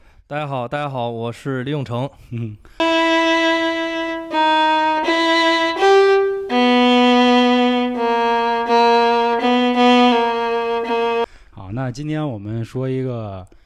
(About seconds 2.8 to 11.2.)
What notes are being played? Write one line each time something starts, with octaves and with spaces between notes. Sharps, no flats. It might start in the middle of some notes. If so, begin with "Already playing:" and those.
Already playing: E4
D#4
E4
G4
B3
A#3
A#3
B3
B3
A#3
A#3